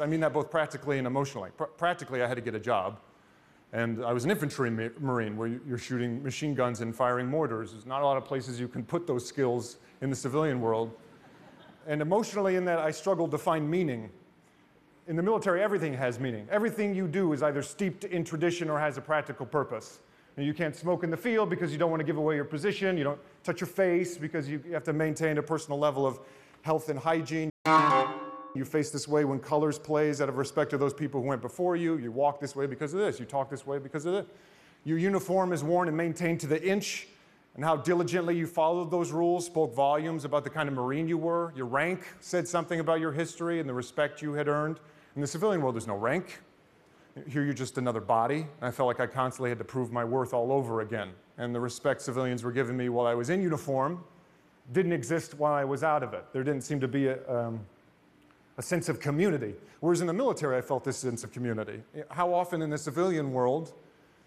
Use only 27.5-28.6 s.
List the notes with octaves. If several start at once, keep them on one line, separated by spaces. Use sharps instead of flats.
D#3
D3
C3